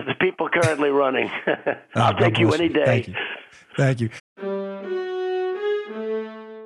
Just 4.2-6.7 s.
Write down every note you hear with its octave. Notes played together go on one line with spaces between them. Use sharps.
G3
F#4
G#4
A3